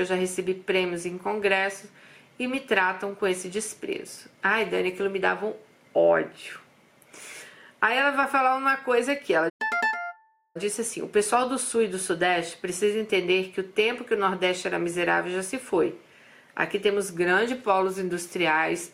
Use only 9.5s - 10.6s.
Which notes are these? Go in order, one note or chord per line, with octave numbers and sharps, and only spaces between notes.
A5
F5
A5
F5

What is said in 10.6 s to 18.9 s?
disse assim: o pessoal do Sul e do Sudeste precisa entender que o tempo que o Nordeste era miserável já se foi. Aqui temos grandes polos industriais